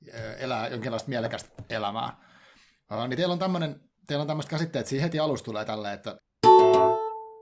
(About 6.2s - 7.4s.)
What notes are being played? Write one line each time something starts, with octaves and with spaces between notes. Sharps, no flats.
F#3 A4
A2
F#2